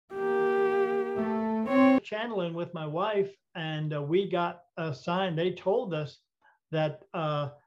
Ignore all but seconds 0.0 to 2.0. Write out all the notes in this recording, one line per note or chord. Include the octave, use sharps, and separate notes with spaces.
A#3 G4
A3
C4 C#5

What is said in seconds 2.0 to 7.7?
channeling with my wife, and uh, we got a sign. They told us that uh,